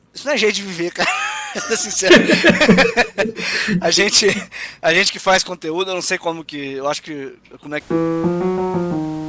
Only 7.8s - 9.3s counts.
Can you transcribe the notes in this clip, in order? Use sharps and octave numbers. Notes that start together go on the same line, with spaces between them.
E3
F3
F#3
F#3
F3
D#3